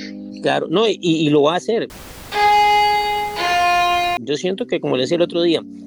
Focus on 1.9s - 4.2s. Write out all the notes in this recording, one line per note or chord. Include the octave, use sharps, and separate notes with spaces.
G#4
F4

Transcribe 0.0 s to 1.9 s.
Claro, no, y, y, lo va a hacer.